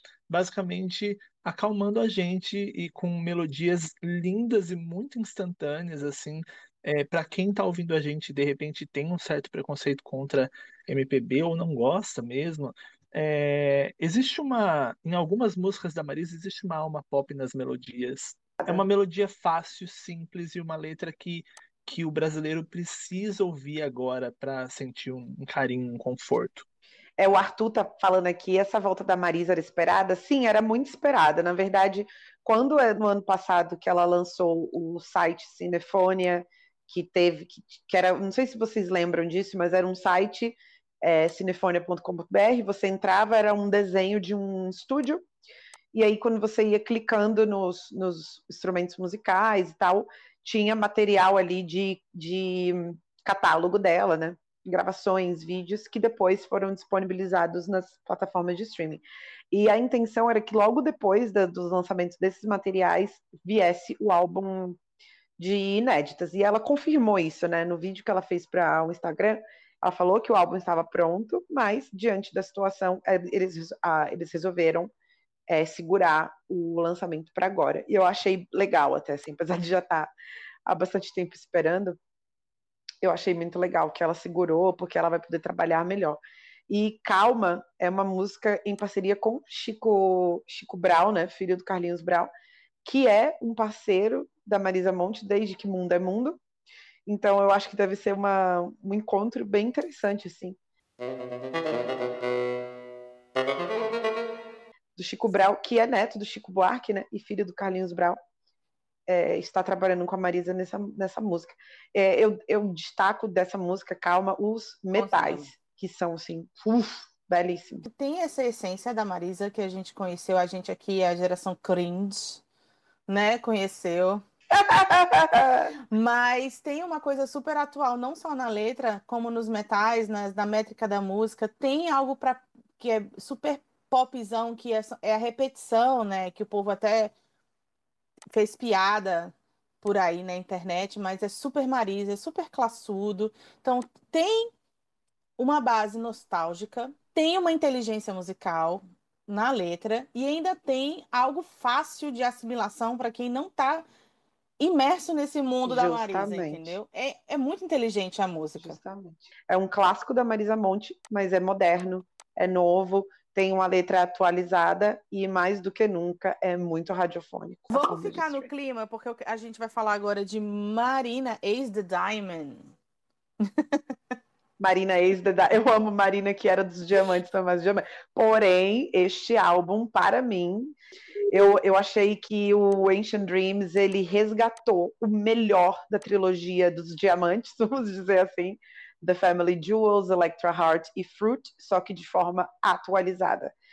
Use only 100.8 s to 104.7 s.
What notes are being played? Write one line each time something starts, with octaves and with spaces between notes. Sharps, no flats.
B2
C3
B2
B2
C3
E3
D#3
A#2
B2
C3
B2
B2
C3
C#3
F3
A3
A#3
A3
A#3
A3
A#3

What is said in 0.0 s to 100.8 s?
basicamente acalmando a gente e com melodias lindas e muito instantâneas, assim, é, para quem está ouvindo a gente de repente tem um certo preconceito contra MPB ou não gosta mesmo, é, existe uma. Em algumas músicas da Marisa, existe uma alma pop nas melodias. É uma melodia fácil, simples e uma letra que, que o brasileiro precisa ouvir agora para sentir um, um carinho, um conforto. É, o Arthur tá falando aqui, essa volta da Marisa era esperada? Sim, era muito esperada. Na verdade, quando é no ano passado que ela lançou o site Cinefonia, que teve, que, que era, não sei se vocês lembram disso, mas era um site é, cinefonia.com.br, você entrava, era um desenho de um estúdio, e aí quando você ia clicando nos, nos instrumentos musicais e tal, tinha material ali de, de catálogo dela, né? gravações, vídeos que depois foram disponibilizados nas plataformas de streaming. E a intenção era que logo depois da, dos lançamentos desses materiais viesse o álbum de inéditas. E ela confirmou isso, né? No vídeo que ela fez para o Instagram, ela falou que o álbum estava pronto, mas diante da situação, é, eles, ah, eles resolveram é, segurar o lançamento para agora. E eu achei legal até, assim, apesar de já estar tá há bastante tempo esperando, eu achei muito legal que ela segurou, porque ela vai poder trabalhar melhor. E Calma é uma música em parceria com Chico, Chico Brau, né, filho do Carlinhos Brau, que é um parceiro da Marisa Monte desde que Mundo é Mundo. Então eu acho que deve ser uma, um encontro bem interessante, assim,